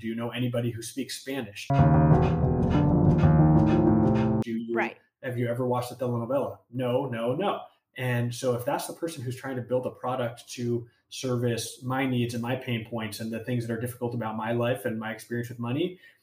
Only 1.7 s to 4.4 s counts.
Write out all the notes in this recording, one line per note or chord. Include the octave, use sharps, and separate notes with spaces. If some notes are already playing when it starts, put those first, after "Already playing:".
Already playing: C#3
D#2
D#2
E1
E1
E1
F#1
D3
F2
D#2
D#2
D#3
A2
F3
A2
C3